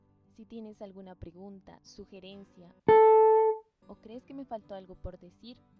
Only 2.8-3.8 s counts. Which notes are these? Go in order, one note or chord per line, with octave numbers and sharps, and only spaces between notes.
A4